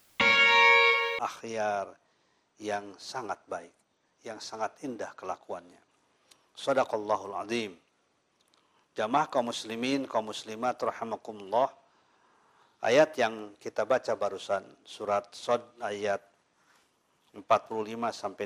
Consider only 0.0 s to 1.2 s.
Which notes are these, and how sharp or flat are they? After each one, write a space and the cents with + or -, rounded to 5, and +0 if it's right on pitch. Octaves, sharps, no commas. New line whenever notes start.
A#4 +0 C#5 -5